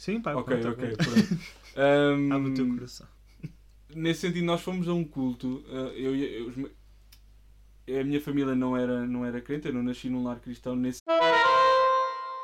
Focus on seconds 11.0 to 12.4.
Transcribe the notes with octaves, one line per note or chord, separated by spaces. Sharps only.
E4
B4
A#4
C5